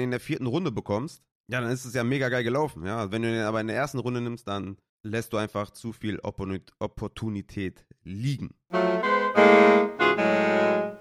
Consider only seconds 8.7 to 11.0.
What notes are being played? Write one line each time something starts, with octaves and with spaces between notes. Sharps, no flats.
F3 F#3 A3
G#3 B3 B4 C5
A2 G#3 A#3
G#2 C#3 E3 F4 F#4 G#4
A2 F#3 G#3